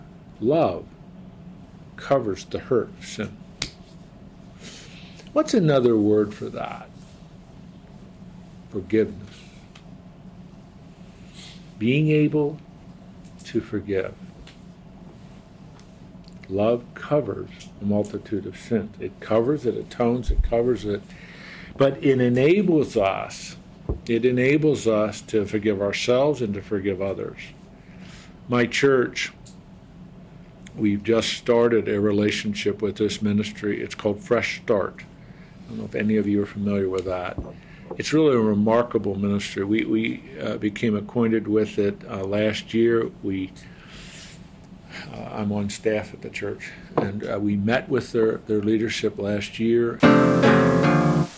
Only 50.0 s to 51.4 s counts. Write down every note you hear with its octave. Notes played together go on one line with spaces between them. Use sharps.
E2 C3 F3 A3 C4 D4
E2 C3 F3 A3 C4 C#4
D#2 D3 F3